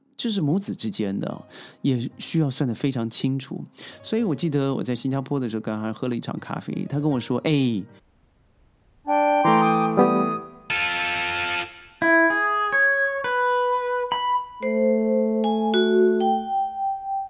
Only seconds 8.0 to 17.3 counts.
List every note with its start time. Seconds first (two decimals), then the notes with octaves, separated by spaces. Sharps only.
9.07 D4 G5
9.45 E3 A3 A#5 C6 D6
9.61 D6 D#6
9.97 G3 B3 G4 D#6
10.70 F4 A4
12.02 E4
12.30 G#4
12.73 C#5
13.24 B4
14.12 B5
14.63 A3 C5
15.44 G#5
15.74 F#4
16.20 G5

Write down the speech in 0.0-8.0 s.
就是母子之间的，也需要算得非常清楚。所以我记得我在新加坡的时候，刚刚喝了一场咖啡，他跟我说：“哎，